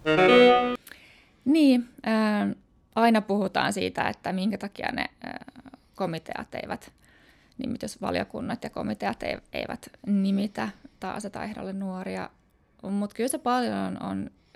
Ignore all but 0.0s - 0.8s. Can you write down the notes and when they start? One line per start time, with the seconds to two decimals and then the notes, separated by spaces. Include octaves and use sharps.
0.06 D#3
0.17 F#3
0.28 B3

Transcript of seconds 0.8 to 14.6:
Niin, äh, aina puhutaan siitä, että minkä takia ne komiteat eivät, nimitysvaliokunnat ja komiteat eivät nimitä tai aseta ehdolle nuoria, mutta kyllä se paljon on, on